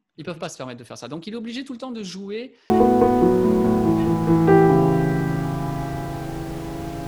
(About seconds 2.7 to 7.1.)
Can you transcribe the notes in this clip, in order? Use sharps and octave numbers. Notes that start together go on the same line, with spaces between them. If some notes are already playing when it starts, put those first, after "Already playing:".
Already playing: A2 A3 F#4
B3
B3
F#3
A2
A2
E3
E3
E3
E3 G4
C#3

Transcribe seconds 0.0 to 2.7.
Ils peuvent pas se permettre de faire ça. Donc, il est obligé tout le temps de jouer